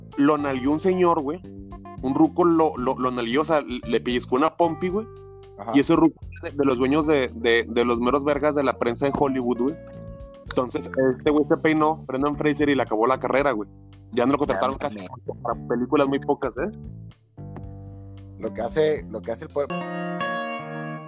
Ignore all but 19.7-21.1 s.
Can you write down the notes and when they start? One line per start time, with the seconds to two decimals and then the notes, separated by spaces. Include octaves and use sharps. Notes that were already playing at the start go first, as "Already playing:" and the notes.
Already playing: F3 C#5
19.81 D#4
20.20 A#3 C#5
20.59 D#3